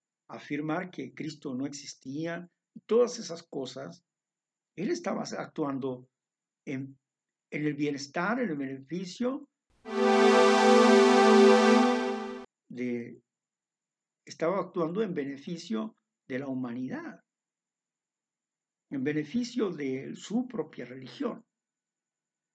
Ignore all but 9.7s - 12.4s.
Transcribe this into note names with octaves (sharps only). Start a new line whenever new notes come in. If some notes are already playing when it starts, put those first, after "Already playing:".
A3 B3 G4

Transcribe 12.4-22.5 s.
de, estaba actuando en beneficio de la humanidad, en beneficio de su propia religión.